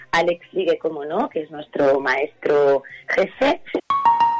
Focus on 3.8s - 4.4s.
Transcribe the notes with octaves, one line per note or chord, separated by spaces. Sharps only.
C#6
A#5
A#5